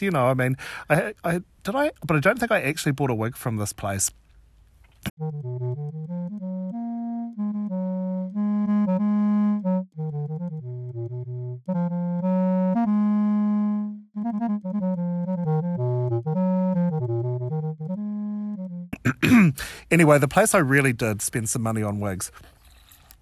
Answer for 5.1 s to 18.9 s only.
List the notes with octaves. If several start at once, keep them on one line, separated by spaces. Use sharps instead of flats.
D#3
D3
B2
B2
D3
D#3
F3
G#3
F#3
A#3
G#3
G#3
F#3
G#3
G#3
F#3
G#3
F#3
D#3
D3
D#3
F3
D#3
B2
A#2
B2
B2
F#3
F3
F3
F#3
A#3
G#3
G#3
A#3
G#3
A#3
G#3
F#3
G#3
F#3
F3
F#3
F3
D#3
F3
B2
A#2
D#3
F#3
F3
D#3
B2
A#2
B2
B2
D#3
D#3
D#3
F#3
G#3
F#3
F3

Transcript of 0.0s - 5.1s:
You know, I mean, I, I did I, but I don't think I actually bought a wig from this place.